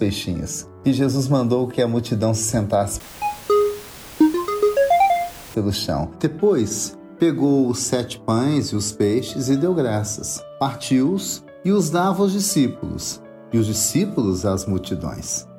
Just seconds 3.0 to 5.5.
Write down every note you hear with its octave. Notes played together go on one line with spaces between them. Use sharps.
G#5
G#4
D#4
F4
G#4
G#4
C#5
F5
G5
F5